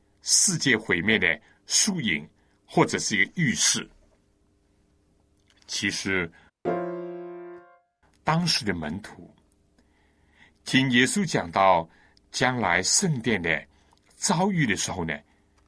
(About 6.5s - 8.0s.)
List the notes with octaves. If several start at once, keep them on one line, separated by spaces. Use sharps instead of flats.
F3 E4 C5 C#5 F5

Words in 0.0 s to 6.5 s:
世界毁灭的缩影或者是一个预示。其实